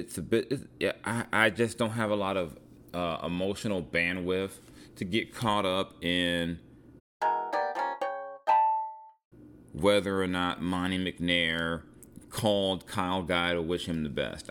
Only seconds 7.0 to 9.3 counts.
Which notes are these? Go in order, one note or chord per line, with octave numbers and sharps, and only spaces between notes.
B2 E3 G#3 A#4
A#3 B3 G4 D5
F3 G3 A#3 C#4
C#3 C#5 G5
D#5 G5 A5 B5